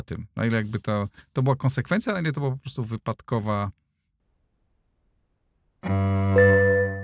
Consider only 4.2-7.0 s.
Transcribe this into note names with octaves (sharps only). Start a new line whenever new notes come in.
G2
B4 A6